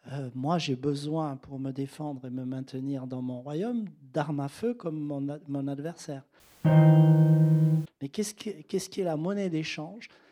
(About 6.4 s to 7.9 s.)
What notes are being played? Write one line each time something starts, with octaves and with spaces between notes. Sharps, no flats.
D#3 E3 D#4 C5